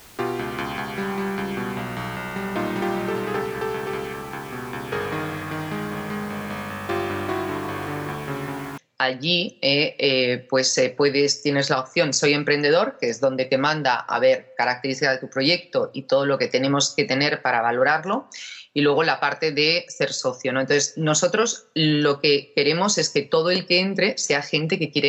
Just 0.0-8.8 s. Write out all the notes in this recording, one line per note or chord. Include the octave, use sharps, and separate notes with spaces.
B2 F4 G4
C#2
C#2
C#2
G3
G3
C#2
B2
B1
B1
B1
G3
A#2 D#4 F4
G3
F4 G4
B1
G4 A4
B1
G#4
C#2 G4 A4
C#2
G4 A4
C#2
G4 A4
C#2
C#2
C#2
B2
C#2
G1 G#4 A#4
D#3
G1
D#3
G#3
G1
G#3
G1
G1
G1
G1 F4 G4
G2
G1 E4 F#4
D3
G1
D3
D2
C#3
C#3